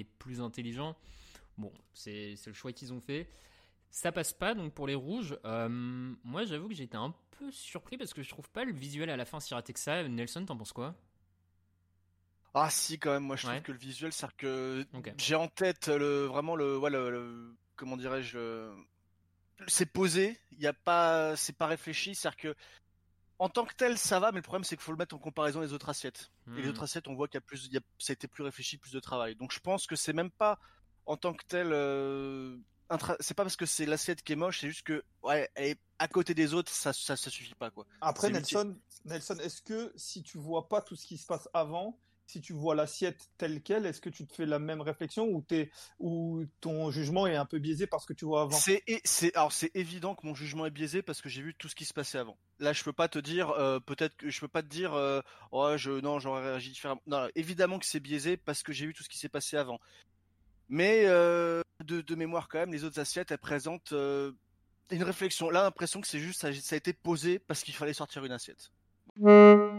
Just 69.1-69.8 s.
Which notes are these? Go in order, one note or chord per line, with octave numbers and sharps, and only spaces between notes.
G#3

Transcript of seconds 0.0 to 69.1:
plus intelligents. Bon, c'est le choix qu'ils ont fait. Ça passe pas donc pour les rouges. Euh, moi j'avoue que j'étais un peu surpris parce que je trouve pas le visuel à la fin si raté que ça. Nelson, t'en penses quoi? Ah si quand même, moi je trouve que le visuel, c'est que j'ai en tête le vraiment le, ouais, le, comment dirais-je, c'est posé, il y a pas, c'est pas réfléchi, c'est que en tant que tel ça va, mais le problème c'est qu'il faut le mettre en comparaison des autres assiettes. Et les hmm. autres assiettes, on voit qu'il y a plus, il y a, ça a été plus réfléchi, plus de travail. Donc je pense que c'est même pas en tant que tel, euh, c'est pas parce que c'est l'assiette qui est moche, c'est juste que ouais, elle est à côté des autres, ça, ça, ça suffit pas quoi. Après Nelson, Nelson, est-ce que si tu vois pas tout ce qui se passe avant, si tu vois l'assiette telle quelle, est-ce que tu te fais la même réflexion ou, es, ou ton jugement est un peu biaisé parce que tu vois avant? C'est alors c'est évident que mon jugement est biaisé parce que j'ai vu tout ce qui se passait avant. Là, je peux pas te dire euh, peut-être que je peux pas te dire euh, oh non j'aurais réagi différemment. Non, évidemment que c'est biaisé parce que j'ai vu tout ce qui s'est passé avant. Mais euh, de, mémoire quand même, les autres assiettes elles présentent une réflexion. Là, l'impression que c'est juste ça a été posé parce qu'il fallait sortir une assiette.